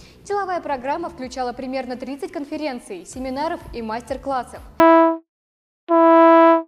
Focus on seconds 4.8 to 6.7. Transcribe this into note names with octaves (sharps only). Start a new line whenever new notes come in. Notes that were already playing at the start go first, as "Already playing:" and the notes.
Already playing: E4
E4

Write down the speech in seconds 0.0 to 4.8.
Деловая программа включала примерно 30 конференций, семинаров и мастер-классов.